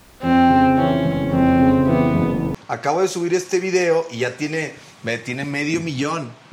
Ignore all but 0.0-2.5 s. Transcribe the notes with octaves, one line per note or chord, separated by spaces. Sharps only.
F2 C4
C#3
E3 C#4
F#1
F2 C4
C#3
E3 B3
F#1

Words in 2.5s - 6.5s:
Acabo de subir este video y ya tiene, me tiene medio millón.